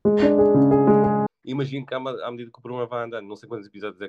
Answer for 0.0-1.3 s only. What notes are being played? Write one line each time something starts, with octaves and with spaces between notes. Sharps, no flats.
G#3
D4
G#4
C#3
G#4
G#3
G#4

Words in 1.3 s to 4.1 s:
Imagino que à, à medida que o programa vai andando, não sei quantos episódios é